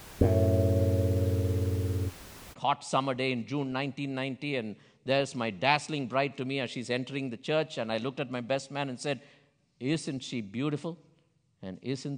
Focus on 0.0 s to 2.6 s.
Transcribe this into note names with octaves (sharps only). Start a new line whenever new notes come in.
F#2 A2